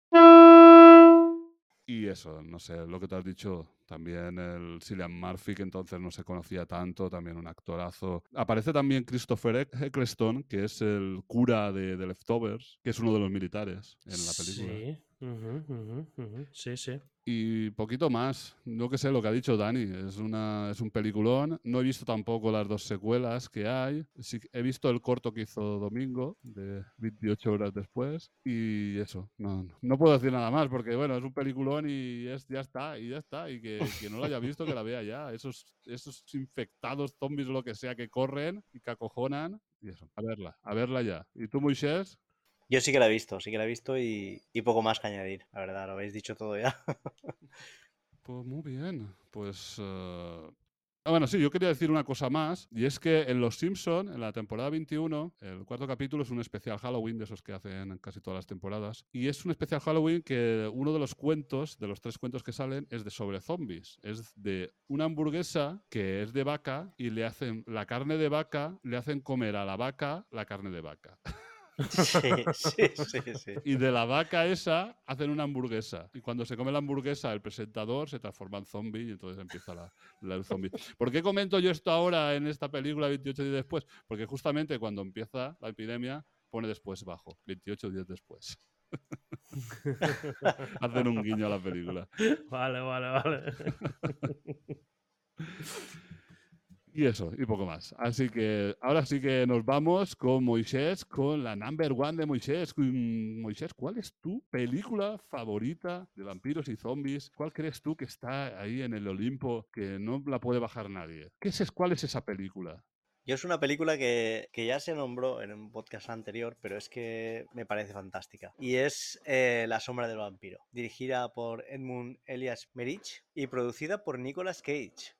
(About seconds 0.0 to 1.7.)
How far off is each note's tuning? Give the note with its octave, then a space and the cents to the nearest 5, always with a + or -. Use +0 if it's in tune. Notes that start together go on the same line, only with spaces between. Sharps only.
E4 +20